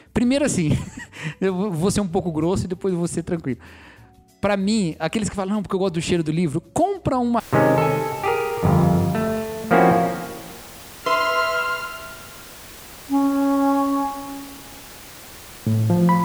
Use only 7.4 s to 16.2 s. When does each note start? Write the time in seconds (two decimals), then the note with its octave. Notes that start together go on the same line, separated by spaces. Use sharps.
7.53 C3 D#3 G#3 C#4
7.78 A4 G#5
8.24 G4 G#4 A#4
8.63 G1 F2
9.15 A3
9.71 F3 A#3 C4 C#4 E4 F#4
11.06 B4 E5 C6 F6
13.10 C#4
15.67 A2
15.90 F3
16.09 B5